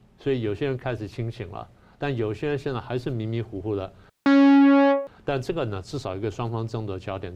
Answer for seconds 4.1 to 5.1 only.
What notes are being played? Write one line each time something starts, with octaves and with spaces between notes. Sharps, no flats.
C#4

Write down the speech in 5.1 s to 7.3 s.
但这个呢，至少一个双方争夺焦点。